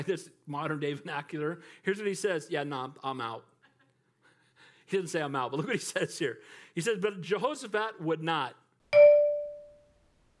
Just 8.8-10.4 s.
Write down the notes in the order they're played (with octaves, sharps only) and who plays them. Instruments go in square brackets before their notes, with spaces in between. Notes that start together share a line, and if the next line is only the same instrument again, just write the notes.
[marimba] D5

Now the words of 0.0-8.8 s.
This modern day vernacular. Here's what he says Yeah, no, I'm, I'm out. He doesn't say I'm out, but look what he says here. He says, But Jehoshaphat would not.